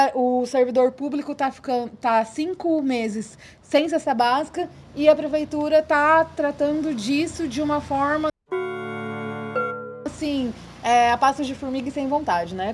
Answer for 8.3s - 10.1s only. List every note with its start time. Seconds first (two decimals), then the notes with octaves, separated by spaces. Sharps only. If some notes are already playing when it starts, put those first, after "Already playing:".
8.52 A2 D3 F#4 F5 F#5 C#6
9.56 B4